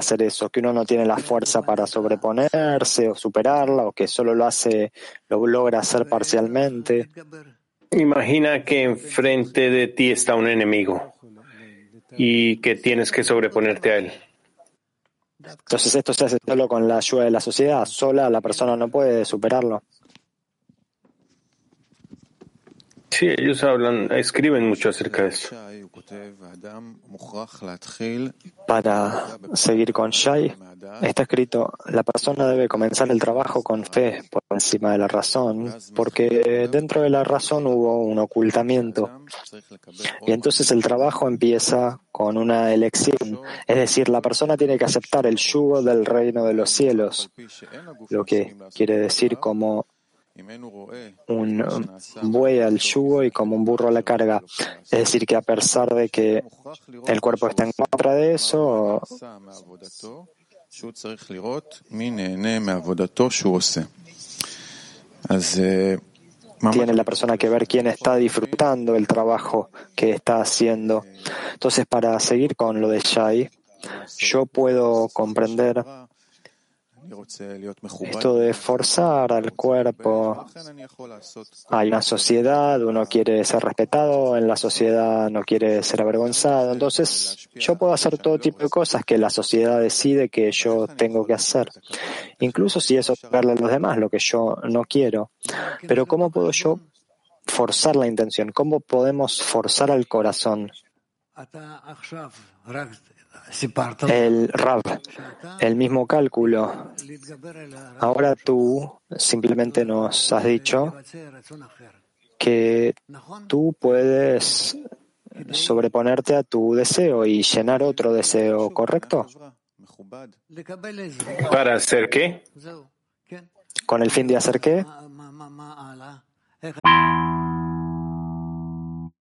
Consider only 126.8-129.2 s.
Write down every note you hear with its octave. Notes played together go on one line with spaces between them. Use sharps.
E2 E4 C6